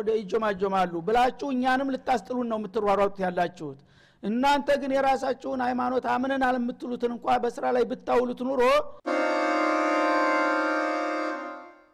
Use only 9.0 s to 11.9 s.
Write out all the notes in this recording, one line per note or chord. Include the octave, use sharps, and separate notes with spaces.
C4 D4 D#4 F4 C5 C#5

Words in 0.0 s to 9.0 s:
ይጆማጆማሉ ብላችሁ እኛንም ልታስጥሉን ነው የምትሯሯጡት ያላችሁት እናንተ ግን የራሳችሁን ሃይማኖት አምነናል የምትሉትን እንኳ በስራ ላይ ብታውሉት ኑሮ